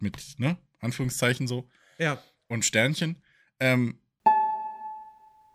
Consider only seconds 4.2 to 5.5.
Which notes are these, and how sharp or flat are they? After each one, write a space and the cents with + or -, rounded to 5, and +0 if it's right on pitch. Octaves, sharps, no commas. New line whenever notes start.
A5 -25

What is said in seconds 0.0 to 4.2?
mit, ne? Anführungszeichen so Ja. und Sternchen. Ähm,